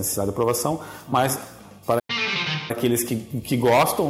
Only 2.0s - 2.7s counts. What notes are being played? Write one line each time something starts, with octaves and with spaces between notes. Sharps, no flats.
A#3
A3
G3
F3
D#3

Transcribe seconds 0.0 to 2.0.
necessidade de aprovação. Mas para